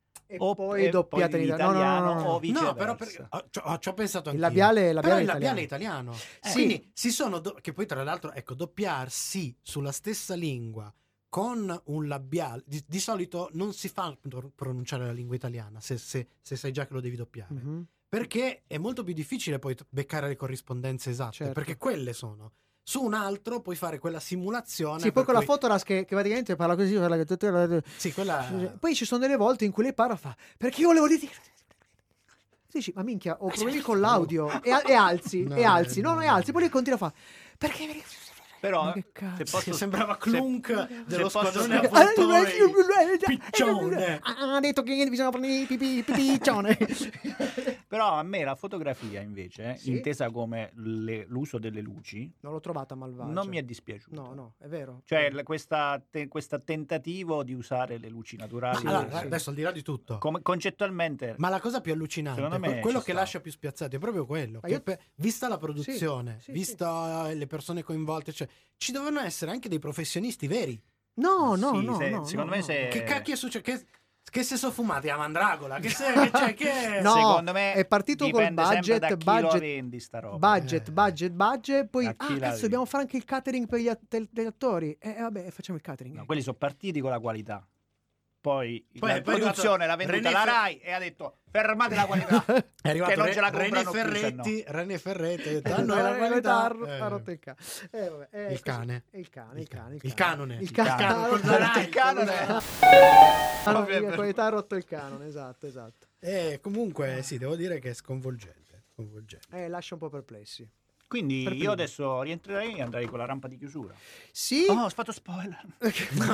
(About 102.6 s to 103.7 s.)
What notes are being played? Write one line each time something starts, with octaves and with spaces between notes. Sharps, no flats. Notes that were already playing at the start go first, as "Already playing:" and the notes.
F#5
C#5
A5
G5
D#5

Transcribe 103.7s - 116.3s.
la- qualità ha rotto il canone, esatto, esatto. Eh, comunque, sì, devo dire che è sconvolgente. sconvolgente. Eh, lascia un po' perplessi. Quindi io adesso rientrerei e andrei con la rampa di chiusura. Sì. Oh, ho fatto spoiler.